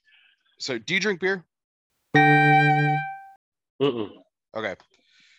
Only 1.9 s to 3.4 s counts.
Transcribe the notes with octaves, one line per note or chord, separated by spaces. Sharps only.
D3 G5 A#6